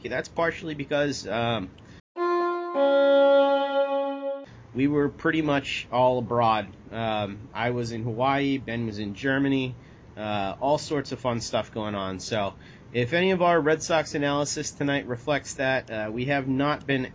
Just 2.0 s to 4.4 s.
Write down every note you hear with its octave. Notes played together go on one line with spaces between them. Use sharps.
F4
C#4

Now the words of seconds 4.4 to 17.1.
we were pretty much all abroad. Um, I was in Hawaii, Ben was in Germany, uh, all sorts of fun stuff going on. So, if any of our Red Sox analysis tonight reflects that, uh, we have not been